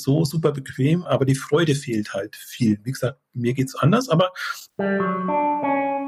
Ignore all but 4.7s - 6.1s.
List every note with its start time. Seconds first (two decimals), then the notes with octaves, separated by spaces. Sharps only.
4.79 G3
5.00 F#3
5.28 D4
5.63 C#4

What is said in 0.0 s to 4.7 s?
so super bequem, aber die Freude fehlt halt viel. Wie gesagt, mir geht's anders, aber